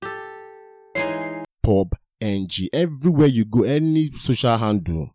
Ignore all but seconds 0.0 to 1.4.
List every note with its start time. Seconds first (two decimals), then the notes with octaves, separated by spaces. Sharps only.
0.02 G4 A4
0.95 E3 G#3 D#4 C#5 C7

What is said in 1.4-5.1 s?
Pub NG. Everywhere you go, any social handle.